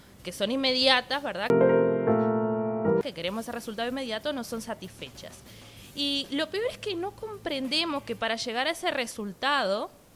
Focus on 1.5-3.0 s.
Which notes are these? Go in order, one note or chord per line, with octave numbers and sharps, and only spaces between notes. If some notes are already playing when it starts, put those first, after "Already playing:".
Already playing: C3 F3 A3 A#4
C5
A#4
A#2 A3
E3 G3 A#4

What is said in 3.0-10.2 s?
Que queremos ese resultado inmediato, no son satisfechas. Y lo peor es que no comprendemos que para llegar a ese resultado,